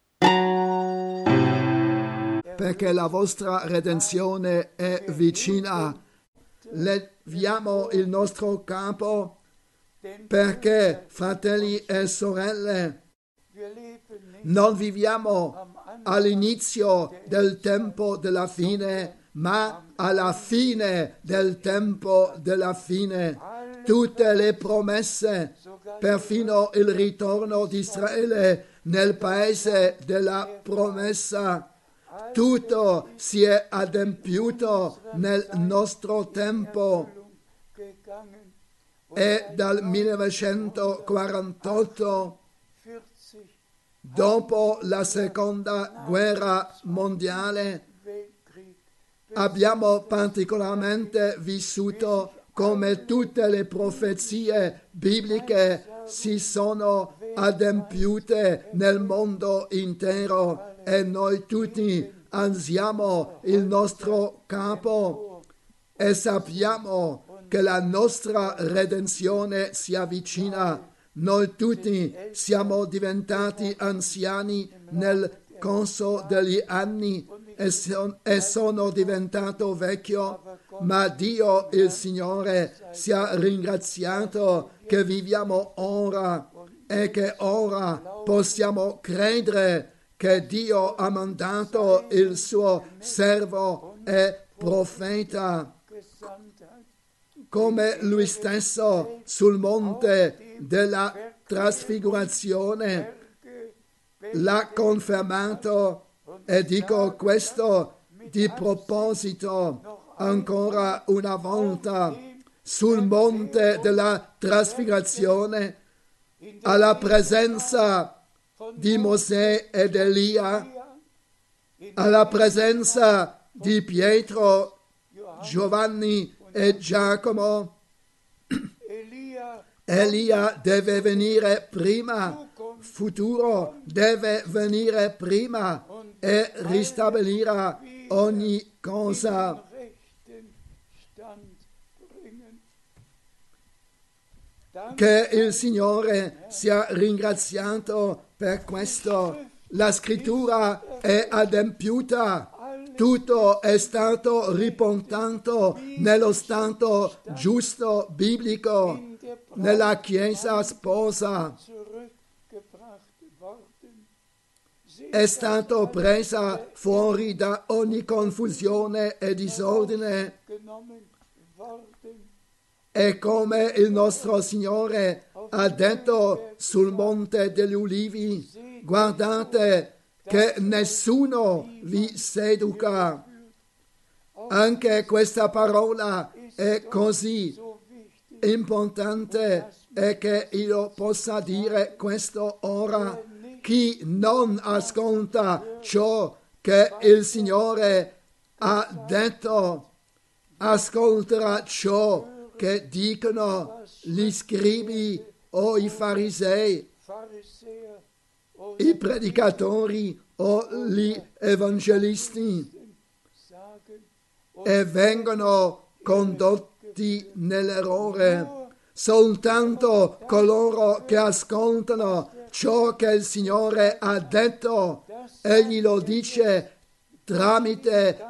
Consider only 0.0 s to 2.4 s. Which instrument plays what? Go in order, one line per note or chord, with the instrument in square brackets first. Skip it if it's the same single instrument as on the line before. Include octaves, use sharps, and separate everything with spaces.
[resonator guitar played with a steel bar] F#3 A5 A#5
[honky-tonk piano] A2 C3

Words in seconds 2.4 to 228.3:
perché la vostra redenzione è vicina. Leviamo il nostro capo, perché, fratelli e sorelle, non viviamo all'inizio del tempo della fine, ma alla fine del tempo della fine. Tutte le promesse, perfino il ritorno di Israele nel paese della promessa, tutto si è adempiuto nel nostro tempo e dal 1948 dopo la seconda guerra mondiale abbiamo particolarmente vissuto come tutte le profezie bibliche si sono adempiute nel mondo intero e noi tutti alziamo il nostro capo e sappiamo che la nostra redenzione si avvicina. Noi tutti siamo diventati anziani nel corso degli anni e, son, e sono diventato vecchio, ma Dio il Signore sia ringraziato che viviamo ora e che ora possiamo credere che Dio ha mandato il suo servo e profeta come lui stesso sul monte della trasfigurazione l'ha confermato e dico questo di proposito ancora una volta sul monte della trasfigurazione alla presenza di Mosè ed Elia, alla presenza di Pietro, Giovanni e Giacomo. Elia deve venire prima, futuro deve venire prima e ristabilirà ogni cosa. Che il Signore sia ringraziato per questo. La scrittura è adempiuta tutto è stato riportato nello stato giusto biblico, nella Chiesa sposa. È stato presa fuori da ogni confusione e disordine. E come il nostro Signore ha detto sul Monte degli Ulivi, guardate, che nessuno vi seduca. Anche questa parola è così importante e che io possa dire questo ora. Chi non ascolta ciò che il Signore ha detto, ascolterà ciò che dicono gli scribi o i farisei i predicatori o gli evangelisti e vengono condotti nell'errore. Soltanto coloro che ascoltano ciò che il Signore ha detto, egli lo dice tramite